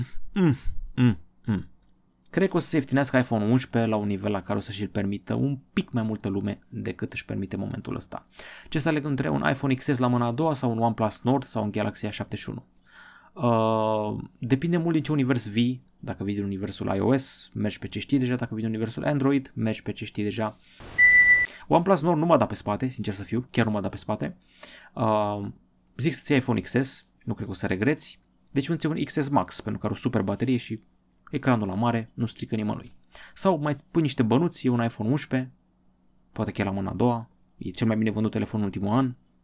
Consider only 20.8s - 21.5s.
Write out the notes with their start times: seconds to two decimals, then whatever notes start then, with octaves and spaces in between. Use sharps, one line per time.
20.98 B6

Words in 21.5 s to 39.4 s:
OnePlus Nord nu m-a dat pe spate, sincer să fiu, chiar nu m-a dat pe spate. Uh, zic să-ți iei iPhone XS, nu cred că o să regreți. Deci un un XS Max, pentru că are o super baterie și ecranul la mare nu strică nimănui. Sau mai pui niște bănuți, e un iPhone 11, poate chiar la mâna a doua, e cel mai bine vândut telefon în ultimul an